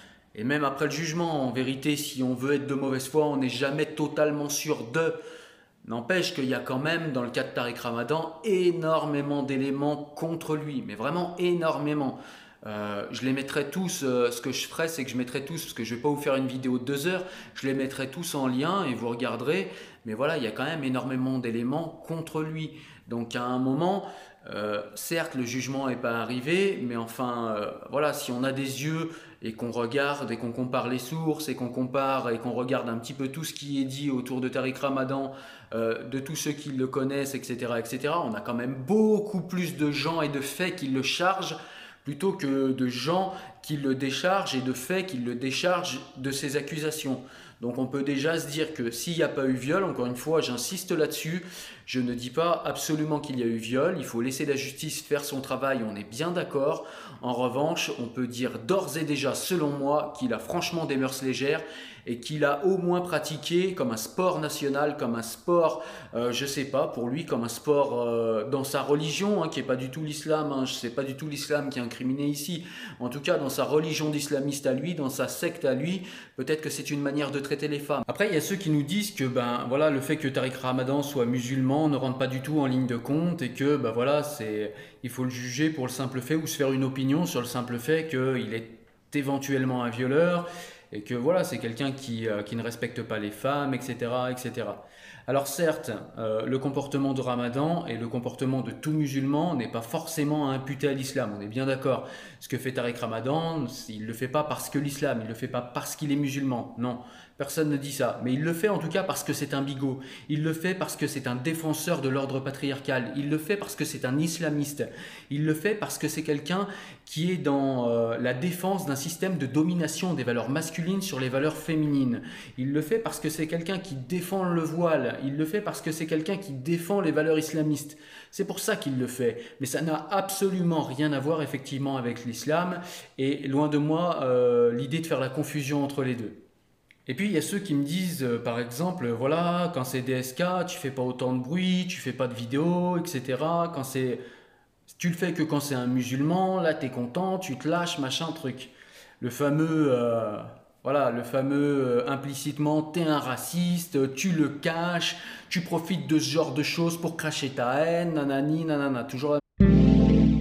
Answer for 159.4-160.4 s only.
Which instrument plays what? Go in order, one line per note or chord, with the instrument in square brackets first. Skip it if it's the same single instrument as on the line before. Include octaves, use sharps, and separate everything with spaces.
[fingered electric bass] B1 F3 [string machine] D#3 A3 C4 [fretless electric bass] G3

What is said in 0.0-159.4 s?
et même après le jugement, en vérité, si on veut être de mauvaise foi, on n'est jamais totalement sûr de. N'empêche qu'il y a quand même, dans le cas de Tariq Ramadan, énormément d'éléments contre lui, mais vraiment énormément. Euh, je les mettrai tous, euh, ce que je ferai, c'est que je mettrai tous, parce que je ne vais pas vous faire une vidéo de deux heures, je les mettrai tous en lien et vous regarderez. Mais voilà, il y a quand même énormément d'éléments contre lui. Donc à un moment, euh, certes, le jugement n'est pas arrivé, mais enfin, voilà, si on a des yeux et qu'on regarde et qu'on compare les sources et qu'on compare et qu'on regarde un petit peu tout ce qui est dit autour de Tariq Ramadan, de tous ceux qui le connaissent, etc., etc., on a quand même beaucoup plus de gens et de faits qui le chargent plutôt que de gens qui le déchargent et de faits qui le déchargent de ses accusations. Donc on peut déjà se dire que s'il n'y a pas eu viol, encore une fois, j'insiste là-dessus, je ne dis pas absolument qu'il y a eu viol, il faut laisser la justice faire son travail, on est bien d'accord. En revanche, on peut dire d'ores et déjà, selon moi, qu'il a franchement des mœurs légères et qu'il a au moins pratiqué comme un sport national, comme un sport, euh, je sais pas, pour lui, comme un sport euh, dans sa religion, hein, qui est pas du tout l'islam, hein, sais pas du tout l'islam qui est incriminé ici, en tout cas dans sa religion d'islamiste à lui, dans sa secte à lui, peut-être que c'est une manière de traiter les femmes. Après, il y a ceux qui nous disent que ben voilà, le fait que Tariq Ramadan soit musulman ne rentre pas du tout en ligne de compte et que ben voilà, c'est il faut le juger pour le simple fait ou se faire une opinion sur le simple fait qu'il est éventuellement un violeur et que voilà, c'est quelqu'un qui, euh, qui, ne respecte pas les femmes, etc., etc. Alors certes, euh, le comportement de Ramadan et le comportement de tout musulman n'est pas forcément imputé à l'islam, on est bien d'accord. Ce que fait Tariq Ramadan, il ne le fait pas parce que l'islam, il ne le fait pas parce qu'il est musulman, non. Personne ne dit ça, mais il le fait en tout cas parce que c'est un bigot. Il le fait parce que c'est un défenseur de l'ordre patriarcal. Il le fait parce que c'est un islamiste. Il le fait parce que c'est quelqu'un qui est dans euh, la défense d'un système de domination des valeurs masculines sur les valeurs féminines. Il le fait parce que c'est quelqu'un qui défend le voile. Il le fait parce que c'est quelqu'un qui défend les valeurs islamistes. C'est pour ça qu'il le fait. Mais ça n'a absolument rien à voir effectivement avec l'islam. Et loin de moi euh, l'idée de faire la confusion entre les deux. Et puis il y a ceux qui me disent, euh, par exemple, voilà, quand c'est DSK, tu fais pas autant de bruit, tu fais pas de vidéos, etc. Quand c'est, tu le fais que quand c'est un musulman, là tu es content, tu te lâches, machin, truc. le fameux voilà, le fameux euh, implicitement, t'es un raciste, tu le caches, tu profites de ce genre de choses pour cracher ta haine, nanani, nanana, toujours la